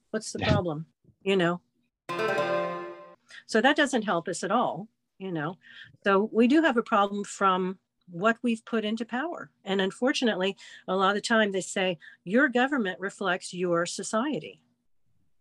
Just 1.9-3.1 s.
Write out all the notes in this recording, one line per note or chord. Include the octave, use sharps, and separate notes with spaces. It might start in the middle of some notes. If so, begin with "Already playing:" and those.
F3
A3
G3
F3